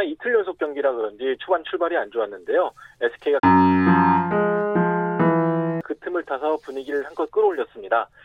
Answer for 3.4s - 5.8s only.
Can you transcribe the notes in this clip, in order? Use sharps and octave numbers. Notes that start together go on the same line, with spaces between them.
F#2
F3
G#3
F3
E3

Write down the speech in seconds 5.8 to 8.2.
그 틈을 타서 분위기를 한껏 끌어올렸습니다.